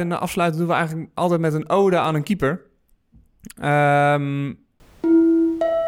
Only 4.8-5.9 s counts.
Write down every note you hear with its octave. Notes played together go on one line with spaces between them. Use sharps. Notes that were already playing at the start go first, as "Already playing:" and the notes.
E4
E5